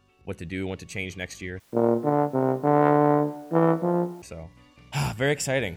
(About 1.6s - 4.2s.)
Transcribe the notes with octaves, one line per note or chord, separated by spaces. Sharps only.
A#2
D3
C3
D3
E3
F3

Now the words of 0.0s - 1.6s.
what to do and what to change next year.